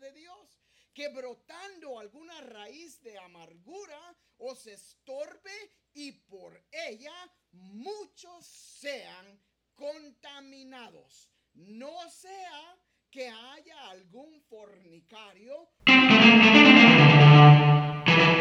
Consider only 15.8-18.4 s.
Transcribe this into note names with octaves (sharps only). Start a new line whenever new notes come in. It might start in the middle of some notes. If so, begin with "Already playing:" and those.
C4
A3
A#3
A3
D4
C4
A#3
E3
D3
D3
D3
E3
E3